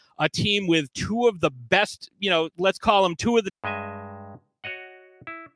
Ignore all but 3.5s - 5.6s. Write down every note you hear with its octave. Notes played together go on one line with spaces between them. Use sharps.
G2 G#3 D#5 E5 G#5
F#4 C#5 D#5 F#5
E4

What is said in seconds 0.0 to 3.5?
a team with two of the best, you know, let's call them two of the